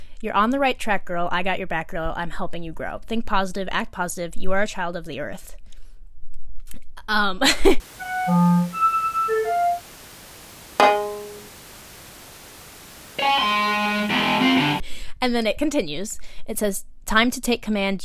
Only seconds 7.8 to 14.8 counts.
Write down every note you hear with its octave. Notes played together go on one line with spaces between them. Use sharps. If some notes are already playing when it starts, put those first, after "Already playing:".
F#5
F3
E6
A4
F5
G#3
C#5 G#5
G#3 C6
E2 G#3
C4 F4
G2 D3